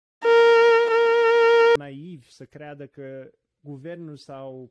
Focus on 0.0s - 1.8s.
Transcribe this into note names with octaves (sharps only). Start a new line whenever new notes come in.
A#4
A#4